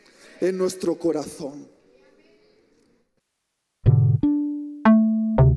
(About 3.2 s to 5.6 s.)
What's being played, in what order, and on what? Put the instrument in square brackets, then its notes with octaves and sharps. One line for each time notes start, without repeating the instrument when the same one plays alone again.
[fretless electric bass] G#2 B2 D3
D4
[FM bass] A3
[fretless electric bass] D2 [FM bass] C3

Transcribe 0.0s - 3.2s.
en nuestro corazón.